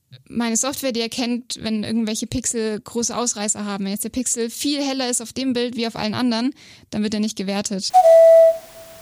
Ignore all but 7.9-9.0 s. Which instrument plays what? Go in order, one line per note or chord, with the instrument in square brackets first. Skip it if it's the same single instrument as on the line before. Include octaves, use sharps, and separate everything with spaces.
[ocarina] F#5
E5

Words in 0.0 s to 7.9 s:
meine Software, die erkennt, wenn irgendwelche Pixel große Ausreißer haben. Wenn jetzt der Pixel viel heller ist auf dem Bild wie auf allen anderen, dann wird er nicht gewertet.